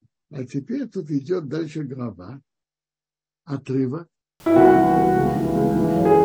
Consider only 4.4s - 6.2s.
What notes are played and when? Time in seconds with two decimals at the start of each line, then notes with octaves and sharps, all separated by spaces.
4.46 E4
4.56 C2 F#4
4.76 E3
4.96 C2
5.16 C#2
5.36 E3
5.55 C#2
5.75 E3
5.96 F#2
6.05 G#4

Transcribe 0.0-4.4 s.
а теперь тут идет дальше глава, отрывок,